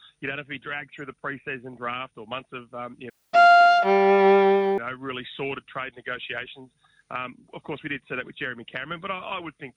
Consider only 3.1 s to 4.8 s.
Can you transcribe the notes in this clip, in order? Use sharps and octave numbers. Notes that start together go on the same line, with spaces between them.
F5
G3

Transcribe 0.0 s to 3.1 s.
You don't have to be dragged through the preseason draft or months of um, you